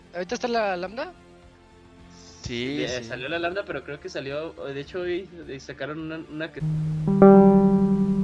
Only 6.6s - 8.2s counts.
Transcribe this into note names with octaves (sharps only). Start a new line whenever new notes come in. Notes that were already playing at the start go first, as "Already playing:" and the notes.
Already playing: D#3
G3
G3
F#3